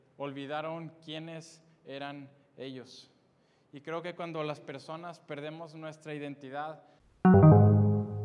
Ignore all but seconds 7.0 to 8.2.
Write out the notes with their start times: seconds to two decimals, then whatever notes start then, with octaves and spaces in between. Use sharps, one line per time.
7.25 F#3
7.34 G2
7.43 D#3
7.52 G#2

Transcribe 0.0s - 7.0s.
olvidaron quiénes eran ellos. Y creo que cuando las personas perdemos nuestra identidad,